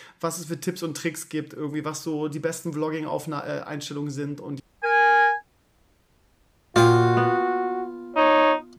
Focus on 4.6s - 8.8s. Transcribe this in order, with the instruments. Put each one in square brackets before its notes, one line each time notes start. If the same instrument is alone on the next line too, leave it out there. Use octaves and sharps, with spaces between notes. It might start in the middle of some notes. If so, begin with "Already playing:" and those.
[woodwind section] A#4 G#5
[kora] A#2 [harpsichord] F4 G5 [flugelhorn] F#4
[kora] B3
[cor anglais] D#4 [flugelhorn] C#5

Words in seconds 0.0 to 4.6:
was es für Tipps und Tricks gibt, irgendwie was so die besten Vlogging-Einstellungen sind und